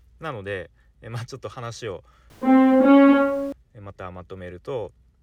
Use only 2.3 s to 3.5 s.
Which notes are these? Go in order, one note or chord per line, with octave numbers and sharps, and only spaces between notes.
C4
C#4